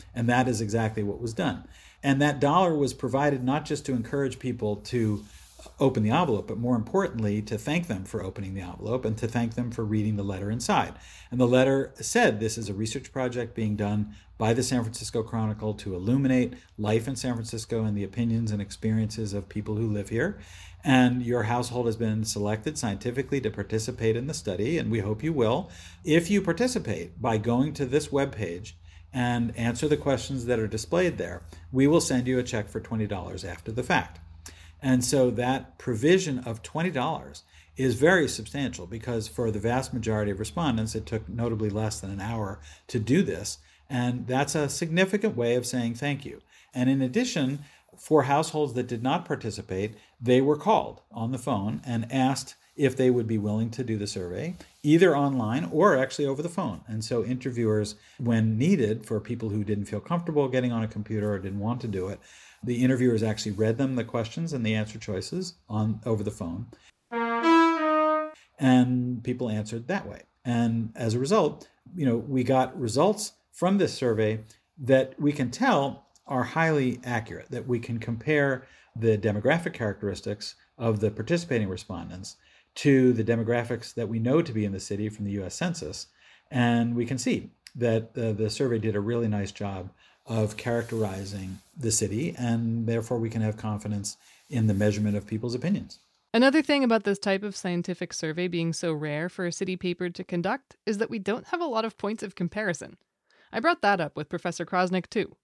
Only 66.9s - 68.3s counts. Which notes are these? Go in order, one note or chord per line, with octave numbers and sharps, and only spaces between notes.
A#3
E4
D#4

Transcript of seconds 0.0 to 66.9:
And that is exactly what was done. And that dollar was provided not just to encourage people to open the envelope, but more importantly, to thank them for opening the envelope and to thank them for reading the letter inside. And the letter said this is a research project being done by the San Francisco Chronicle to illuminate life in San Francisco and the opinions and experiences of people who live here. And your household has been selected scientifically to participate in the study, and we hope you will. If you participate by going to this webpage and answer the questions that are displayed there, we will send you a check for $20 after the fact. And so that provision of $20 is very substantial because for the vast majority of respondents, it took notably less than an hour to do this. And that's a significant way of saying thank you. And in addition, for households that did not participate, they were called on the phone and asked if they would be willing to do the survey, either online or actually over the phone. And so interviewers, when needed for people who didn't feel comfortable getting on a computer or didn't want to do it, the interviewers actually read them the questions and the answer choices on over the phone,